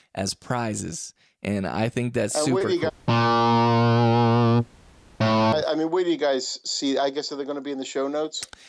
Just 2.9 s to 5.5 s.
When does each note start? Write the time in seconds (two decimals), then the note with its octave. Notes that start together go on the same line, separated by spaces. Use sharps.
3.09 A#2
5.21 A2